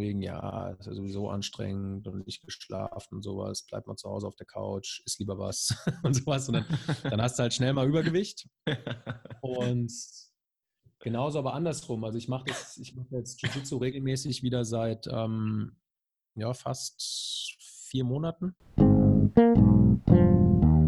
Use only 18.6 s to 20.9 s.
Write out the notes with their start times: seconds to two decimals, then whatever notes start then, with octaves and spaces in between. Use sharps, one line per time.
18.78 G1 G#2 C4
19.37 A#3
19.55 B1 G#2
20.08 E1 G2 F3
20.62 D#2